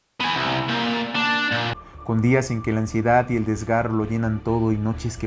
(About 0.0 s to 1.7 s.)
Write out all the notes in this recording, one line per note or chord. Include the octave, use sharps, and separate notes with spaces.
B3 G#5
C2
A#2
D4
A#2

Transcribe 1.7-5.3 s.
con días en que la ansiedad y el desgarro lo llenan todo y noches que